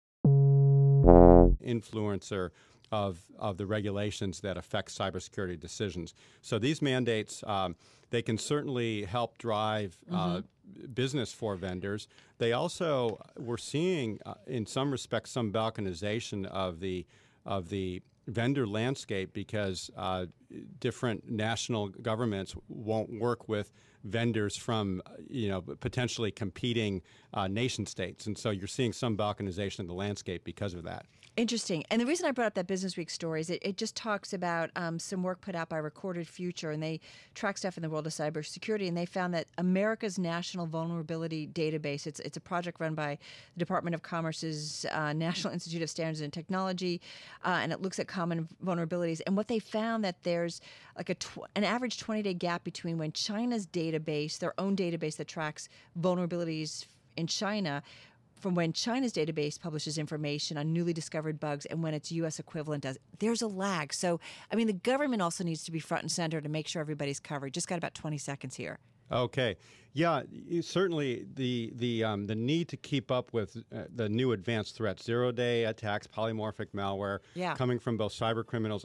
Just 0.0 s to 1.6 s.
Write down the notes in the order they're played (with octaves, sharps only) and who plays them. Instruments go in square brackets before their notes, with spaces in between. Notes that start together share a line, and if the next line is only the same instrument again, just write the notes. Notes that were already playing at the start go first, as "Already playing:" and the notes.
[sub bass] C#3
[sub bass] F1 [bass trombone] F2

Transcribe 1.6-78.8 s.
influencer of, of the regulations that affect cybersecurity decisions. So these mandates, um, they can certainly help drive uh, mm-hmm. business for vendors. They also, we're seeing uh, in some respects some balkanization of the of the vendor landscape because uh, different national governments won't work with vendors from you know potentially competing uh, nation states, and so you're seeing some balkanization of the landscape because of that. Interesting. And the reason I brought up that Business Week story is it, it just talks about um, some work put out by Recorded Future, and they track stuff in the world of cybersecurity, and they found that America's National Vulnerability Database, it's, it's a project run by the Department of Commerce's uh, National Institute of Standards and Technology, uh, and it looks at common vulnerabilities. And what they found that there's like a tw- an average 20-day gap between when China's database, their own database that tracks vulnerabilities in China, from when China's database publishes information on newly discovered bugs and when its U.S. equivalent does. There's a lag. So, I mean, the government also needs to be front and center to make sure everybody's covered. Just got about 20 seconds here. Okay, yeah, certainly the the um, the need to keep up with uh, the new advanced threats, zero day attacks, polymorphic malware, yeah. coming from both cyber criminals